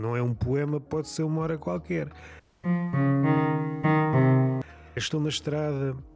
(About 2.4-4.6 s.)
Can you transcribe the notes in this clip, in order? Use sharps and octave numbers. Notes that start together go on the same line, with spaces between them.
F3
C#3
D#3
D#3
C3